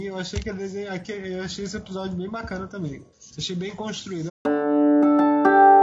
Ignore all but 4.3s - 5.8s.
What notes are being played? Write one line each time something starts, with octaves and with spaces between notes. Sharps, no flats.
D3
A4
A5
G4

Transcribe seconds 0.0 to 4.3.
Eu achei que desenho, eu achei esse episódio bem bacana também. Achei bem construído.